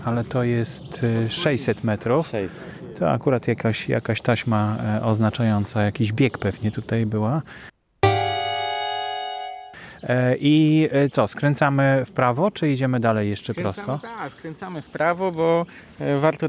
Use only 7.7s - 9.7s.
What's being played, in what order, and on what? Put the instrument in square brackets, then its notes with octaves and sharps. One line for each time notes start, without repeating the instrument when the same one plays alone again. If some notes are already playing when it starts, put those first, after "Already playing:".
[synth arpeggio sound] G#2 [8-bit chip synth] G4 [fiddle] G#4 F#5 [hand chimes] D5 F5 G#5